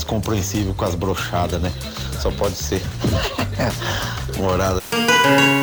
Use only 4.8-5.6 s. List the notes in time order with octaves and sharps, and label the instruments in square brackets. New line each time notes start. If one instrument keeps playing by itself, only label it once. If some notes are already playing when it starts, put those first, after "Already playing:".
[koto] A#3
B4
C#3
C#5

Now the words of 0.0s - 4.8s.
compreensível com as brochadas, né? Só pode ser. Morada